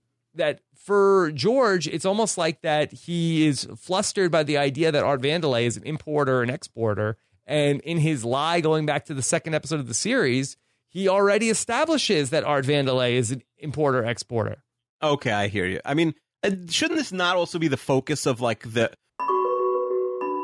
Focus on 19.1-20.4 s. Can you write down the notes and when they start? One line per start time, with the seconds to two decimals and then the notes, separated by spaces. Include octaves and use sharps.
19.20 B5
19.28 F#4 C#6
19.45 B4
19.59 F#4
19.75 B4
19.90 F#4
20.06 B4
20.21 D4 B5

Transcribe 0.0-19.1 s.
That for George, it's almost like that he is flustered by the idea that Art Vandelay is an importer and exporter. And in his lie, going back to the second episode of the series, he already establishes that Art Vandelay is an importer exporter. Okay, I hear you. I mean, shouldn't this not also be the focus of like the